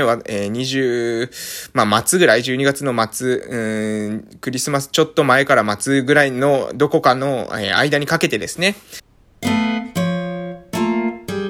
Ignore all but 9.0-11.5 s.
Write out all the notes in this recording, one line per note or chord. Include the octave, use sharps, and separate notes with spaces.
A3 B3 F5
F3 C#5
A3 A#3 F4
G3 G#4